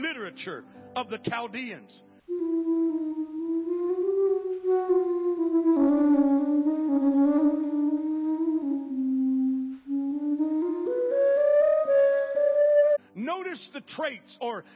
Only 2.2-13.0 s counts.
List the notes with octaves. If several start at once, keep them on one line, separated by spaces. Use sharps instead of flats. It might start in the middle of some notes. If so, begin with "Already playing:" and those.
F4
E4
E4
D#4
D#4
E4
F4
F#4
G4
G4
F#4
F#4
F4
E4
E4
E4
C#4
D4
C#4
D4
D#4
C#4
C#4
C#4
D4
D#4
D4
D#4
E4
D#4
C#4
C4
C#4
D4
D#4
F4
B4
C#5
D5
D#5
C#5
D5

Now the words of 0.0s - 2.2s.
literature of the Chaldeans.